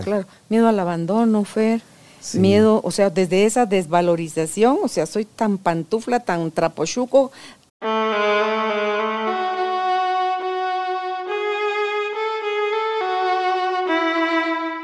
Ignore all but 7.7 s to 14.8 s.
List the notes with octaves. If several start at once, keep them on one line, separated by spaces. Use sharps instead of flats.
A3
G#3
A3
G#3
A3
F#4
F#4
F#4
G#4
A4
G#4
A4
F#4
E4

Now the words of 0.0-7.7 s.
Claro, miedo al abandono, Fer. Miedo, o sea, desde esa desvalorización, o sea, soy tan pantufla, tan trapochuco,